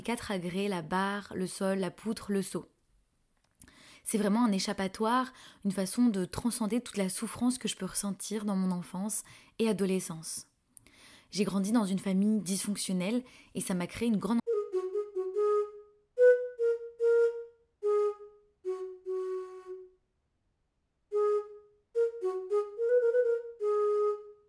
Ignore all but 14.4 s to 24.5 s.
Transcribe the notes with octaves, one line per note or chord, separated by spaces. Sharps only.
A#4
G#4
F#4
G#4
F#4
G#4
B4
A#4
A#4
G#4
F#4
F#4
G#4
A#4
F#4
G#4
A#4
B4
A#4
B4
A#4
G#4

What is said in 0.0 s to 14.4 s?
quatre agrès, la barre, le sol, la poutre, le saut. C'est vraiment un échappatoire, une façon de transcender toute la souffrance que je peux ressentir dans mon enfance et adolescence. J'ai grandi dans une famille dysfonctionnelle et ça m'a créé une grande